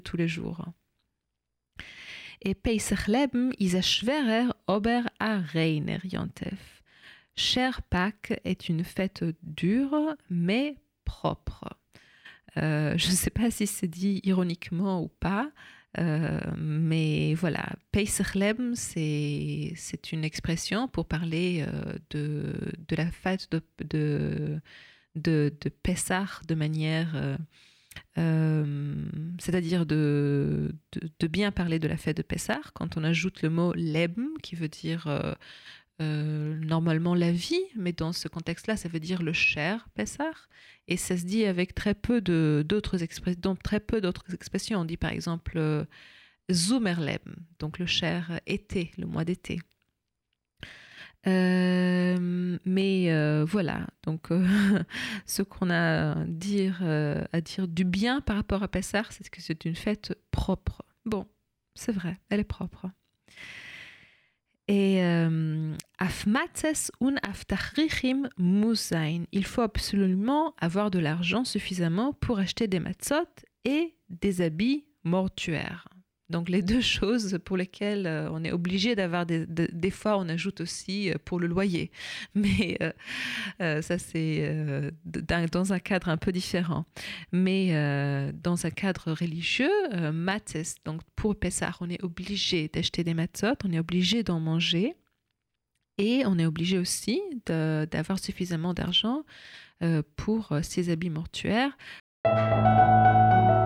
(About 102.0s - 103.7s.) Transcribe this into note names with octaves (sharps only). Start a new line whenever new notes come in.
A2 E5
A1 E5
F#5
A2 F#5
A2 F#5
F#3 F#5
E5